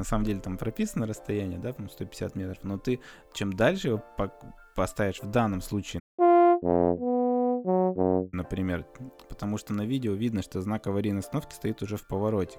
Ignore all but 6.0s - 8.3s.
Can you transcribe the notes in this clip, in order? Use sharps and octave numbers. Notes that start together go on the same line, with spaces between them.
F4
F2
B3
F#3
F#2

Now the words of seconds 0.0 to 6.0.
на самом деле там прописано расстояние, да, там 150 метров, но ты чем дальше его поставишь в данном случае,